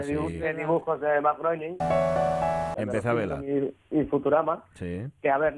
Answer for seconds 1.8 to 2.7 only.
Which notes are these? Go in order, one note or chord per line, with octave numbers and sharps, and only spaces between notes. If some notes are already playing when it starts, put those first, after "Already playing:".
Already playing: E2 D3 D5 E5 F#5 G#5
C#5 E5
D5 F#5
E5 G#5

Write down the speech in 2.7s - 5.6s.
Empecé a verla. Y, y Futurama, Sí. que a ver,